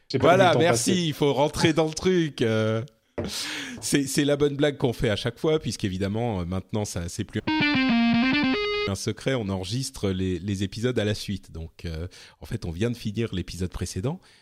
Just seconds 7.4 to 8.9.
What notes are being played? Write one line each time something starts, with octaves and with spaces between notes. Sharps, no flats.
D#4
D4
C4
A#3
A#3
C4
D4
C4
G#4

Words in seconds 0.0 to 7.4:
Voilà, merci, passer. il faut rentrer dans le truc. euh. C'est la bonne blague qu'on fait à chaque fois, puisqu'évidemment, euh, maintenant, ça c'est plus